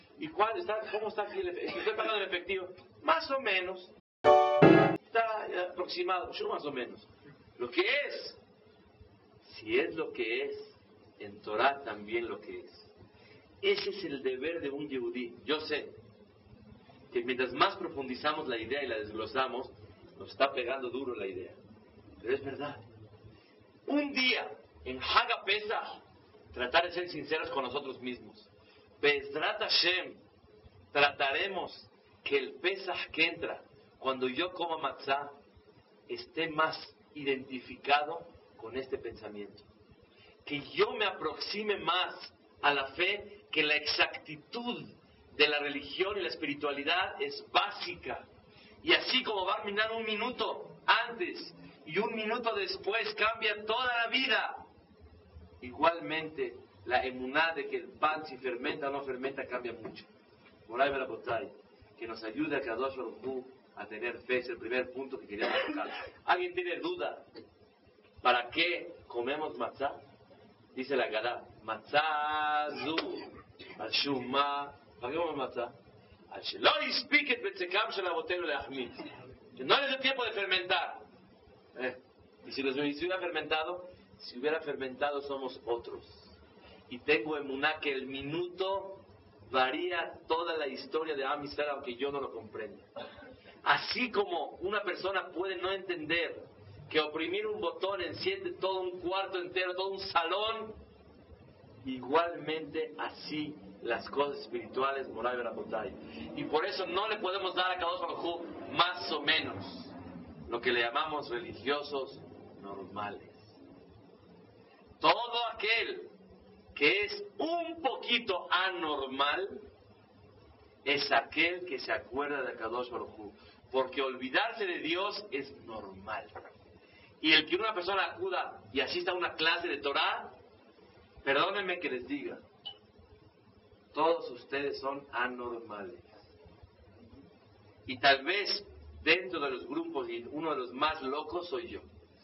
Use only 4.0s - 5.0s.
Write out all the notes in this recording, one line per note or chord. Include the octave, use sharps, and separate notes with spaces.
F#4 A4 D5 C#6
F1 D#3 F#3 E4 G#4 E7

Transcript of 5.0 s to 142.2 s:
Está aproximado. Yo más o menos. Lo que es. Si es lo que es, en Torah también lo que es. Ese es el deber de un yehudí. Yo sé, que mientras más profundizamos la idea y la desglosamos, nos está pegando duro la idea. Pero es verdad. Un día, en Haga Pesach, tratar de ser sinceros con nosotros mismos. Bezrat Hashem, trataremos que el Pesach que entra, cuando yo coma matzah, esté más identificado con este pensamiento. Que yo me aproxime más a la fe, que la exactitud de la religión y la espiritualidad es básica. Y así como va a terminar un minuto antes y un minuto después cambia toda la vida, igualmente la emuná de que el pan si fermenta o no fermenta cambia mucho. Moray Barabotay, que nos ayude a Kadosh Baruj a tener fe, es el primer punto que queríamos tocar. ¿Alguien tiene duda? ¿Para qué comemos matzah? Dice la Gadá, zu, al shumma, ¿para qué comemos matzah? Al shelo ispiket betzekam shel avotenu leachmit. Que no les dio tiempo de fermentar. Eh, Y si los si hubiera fermentado, si hubiera fermentado somos otros. Y tengo emuná que el minuto varía toda la historia de Am Israel, aunque yo no lo comprenda. Así como una persona puede no entender que oprimir un botón enciende todo un cuarto entero, todo un salón, igualmente así las cosas espirituales, moral y Y por eso no le podemos dar a Kadosh Baruj más o menos lo que le llamamos religiosos normales. Todo aquel que es un poquito anormal es aquel que se acuerda de Kadosh Baruj. Porque olvidarse de Dios es normal. Y el que una persona acuda y asista a una clase de Torah, perdónenme que les diga, todos ustedes son anormales. Y tal vez dentro de los grupos y uno de los más locos soy yo.